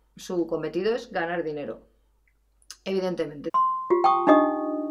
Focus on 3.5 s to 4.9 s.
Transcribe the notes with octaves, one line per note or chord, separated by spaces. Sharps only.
C6
F4 G4
G5 A5 C#6 D#6
D4 D#4 G4 D#5 D#6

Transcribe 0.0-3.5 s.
Su cometido es ganar dinero. Evidentemente.